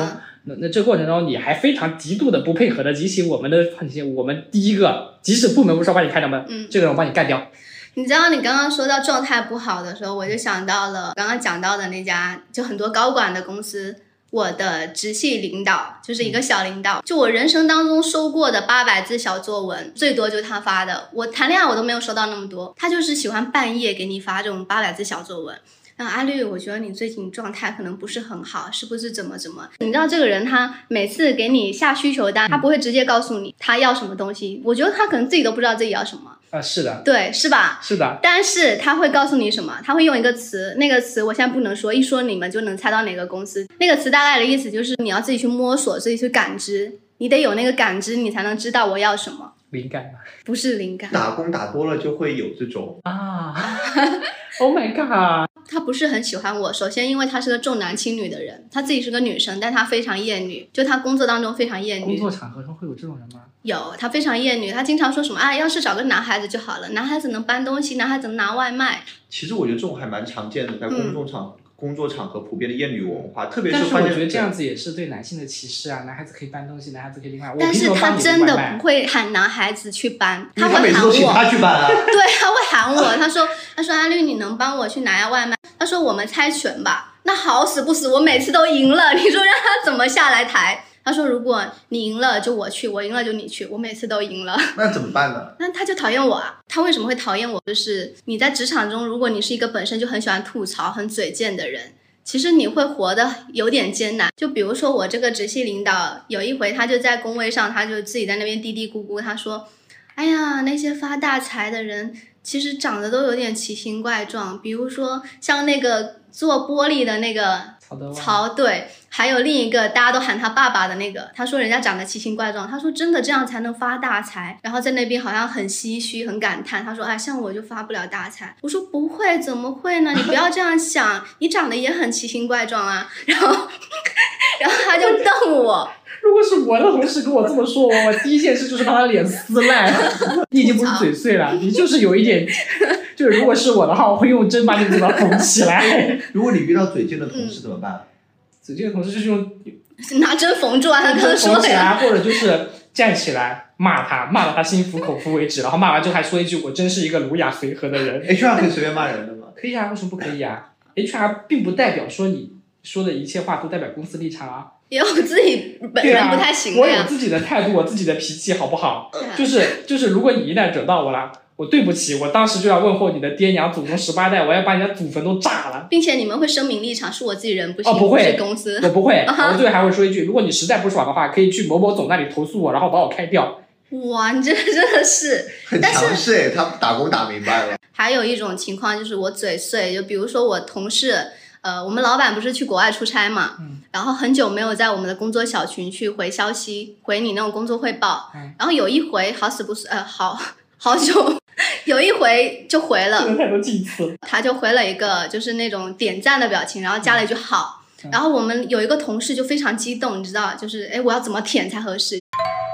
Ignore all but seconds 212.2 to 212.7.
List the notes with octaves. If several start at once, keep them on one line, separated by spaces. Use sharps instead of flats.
C6
E5
F#5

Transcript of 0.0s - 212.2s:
嗯那那这过程中，你还非常极度的不配合的激起我们的判刑，我们第一个，即使部门不说把你开掉门，嗯这个人我帮你干掉。你知道你刚刚说到状态不好的时候，我就想到了刚刚讲到的那家就很多高管的公司。我的直系领导就是一个小领导，就我人生当中收过的八百字小作文，最多就是他发的。我谈恋爱我都没有收到那么多，他就是喜欢半夜给你发这种八百字小作文。然后阿绿，我觉得你最近状态可能不是很好，是不是怎么怎么？你知道这个人他每次给你下需求单，他不会直接告诉你他要什么东西，我觉得他可能自己都不知道自己要什么，啊、是的，对，是吧？是的，但是他会告诉你什么？他会用一个词，那个词我现在不能说，一说你们就能猜到哪个公司。那个词大概的意思就是你要自己去摸索，自己去感知，你得有那个感知，你才能知道我要什么，灵感吗不是灵感。打工打多了就会有这种，啊，Oh my god！他不是很喜欢我，首先因为他是个重男轻女的人，他自己是个女生，但他非常厌女，就他工作当中非常厌女。工作场合中会有这种人吗？有，他非常厌女，他经常说什么啊，要是找个男孩子就好了，男孩子能搬东西，男孩子能拿外卖。其实我觉得这种还蛮常见的，在公众场、工作场合普遍的厌女文化，特别但是我觉得这样子也是对男性的歧视啊！男孩子可以搬东西，男孩子可以另外，我但是他真的不会喊男孩子去搬，他会喊每次都请我。他去搬啊。对，他会喊我，他说，他说阿绿，你能帮我去拿下外卖？他说我们猜拳吧。那好死不死，我每次都赢了，你说让他怎么下来台？他说如果你赢了就我去，我赢了就你去，我每次都赢了。那怎么办呢？那他就讨厌我啊！他为什么会讨厌我？就是你在职场中，如果你是一个本身就很喜欢吐槽、很嘴贱的人，其实你会活得有点艰难。就比如说我这个直系领导，有一回他就在工位上，他就自己在那边嘀嘀咕咕，他说：“哎呀，那些发大财的人，其实长得都有点奇形怪状，比如说像那个做玻璃的那个曹德旺曹对，还有另一个大家都喊他爸爸的那个，他说人家长得奇形怪状，他说真的这样才能发大财，然后在那边好像很唏嘘、很感叹，他说哎，像我就发不了大财。我说不会，怎么会呢？你不要这样想，你长得也很奇形怪状啊。然后，然后他就瞪我，如果是我的同事跟我这么说，我 我第一件事就是把他脸撕烂。你已经不是嘴碎了，你就是有一点，就是如果是我的话，我会用针把你的嘴巴缝起来。如果你遇到嘴贱的同事怎么办？嘴贱的同事就是用拿针缝住啊，他刚刚说缝起。来，或者就是站起来骂他，骂到他心服口服为止，然后骂完之后还说一句：“我真是一个儒雅随和的人。HR 可以随便骂人的吗？”可以啊，为什么不可以啊？HR 并不代表说你说的一切话都代表公司立场啊。也有自己本人不太行的呀。我有自己的态度，我自己的脾气，好不好？就是就是，如果你一旦惹到我了，我对不起，我当时就要问候你的爹娘、祖宗十八代，我要把你的祖坟都炸了。并且你们会声明立场，是我自己人不行，哦不会是公司。我不会，我最后还会说一句：如果你实在不爽的话，可以去某某总那里投诉我，然后把我开掉。哇，你这个真的是。很但是强势哎，他打工打明白了。还有一种情况就是我嘴碎，就比如说我同事，呃，我们老板不是去国外出差嘛，嗯然后很久没有在我们的工作小群去回消息，回你那种工作汇报，嗯然后有一回好死不死，呃，好好久，有一回就回了。他就回了一个就是那种点赞的表情，然后加了一句好。嗯然后我们有一个同事就非常激动，你知道，就是哎，我要怎么舔才合适？